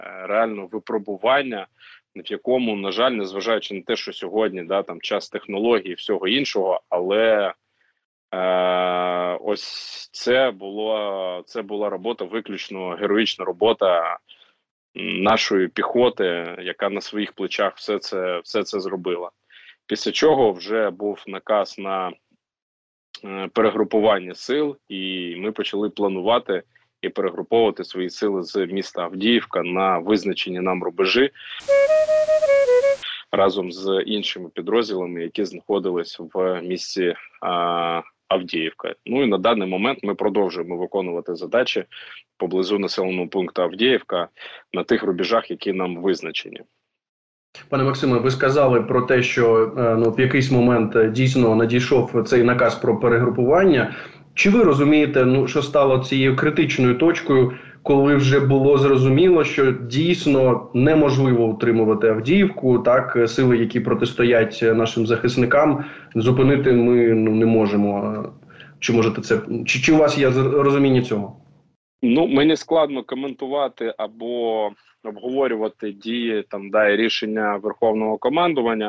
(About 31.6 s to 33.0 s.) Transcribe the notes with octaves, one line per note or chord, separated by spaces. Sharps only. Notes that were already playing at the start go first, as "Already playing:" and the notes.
C#5
D#5
D#5
D#5
D#5
C#5
B4
C#5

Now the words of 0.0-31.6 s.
реально випробування, в якому, на жаль, незважаючи на те, що сьогодні да там час технологій і всього іншого, але Е, Ось це було це була робота, виключно героїчна робота нашої піхоти, яка на своїх плечах все це все це зробила. Після чого вже був наказ на е, перегрупування сил, і ми почали планувати і перегруповувати свої сили з міста Авдіївка на визначені нам рубежі